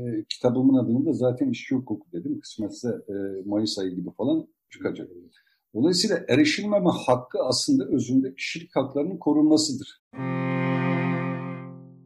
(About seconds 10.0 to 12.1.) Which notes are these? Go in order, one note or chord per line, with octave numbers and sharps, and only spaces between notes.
C3 F3